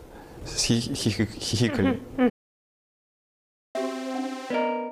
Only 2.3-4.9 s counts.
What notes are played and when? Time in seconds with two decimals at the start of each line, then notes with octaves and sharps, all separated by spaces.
3.75 C4 F#4 G4 E5
4.14 C#4 D4 F#5
4.50 B3 A#4 B4 D5 D#5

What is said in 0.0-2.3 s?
хихикали.